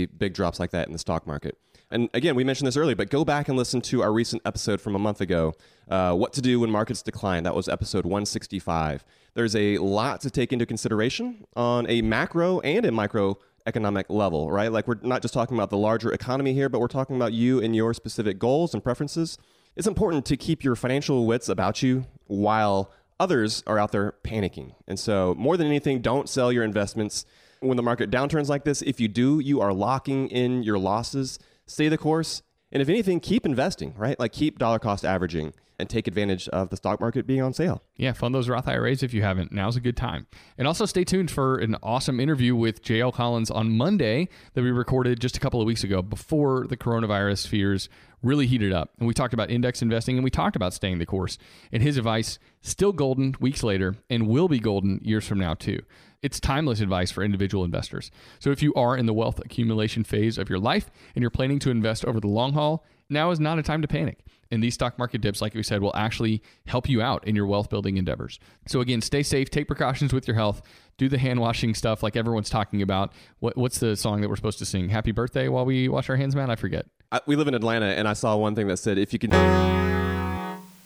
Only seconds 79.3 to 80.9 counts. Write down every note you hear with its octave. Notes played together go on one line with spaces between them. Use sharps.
F2 E3 F#3 G#4